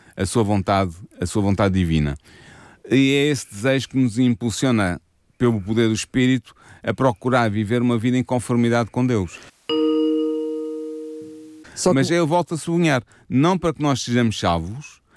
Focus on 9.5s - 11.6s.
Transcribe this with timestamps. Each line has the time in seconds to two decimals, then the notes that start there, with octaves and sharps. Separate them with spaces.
9.69 D#4 A#4